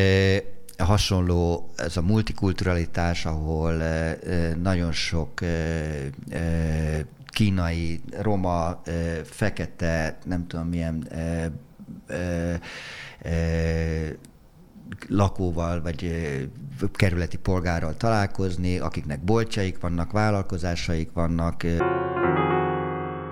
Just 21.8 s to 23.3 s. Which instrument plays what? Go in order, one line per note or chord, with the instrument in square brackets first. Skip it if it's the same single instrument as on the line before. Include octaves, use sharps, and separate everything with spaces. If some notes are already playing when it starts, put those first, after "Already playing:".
Already playing: [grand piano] F2 C#3 F4 F#4
F4
F2 F#4
D#3
G#4
F#4